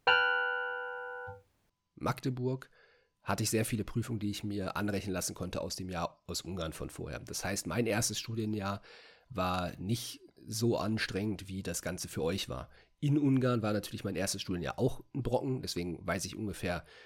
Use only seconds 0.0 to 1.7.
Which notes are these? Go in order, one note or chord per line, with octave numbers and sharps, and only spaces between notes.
B4 G5 A5 F6 F#6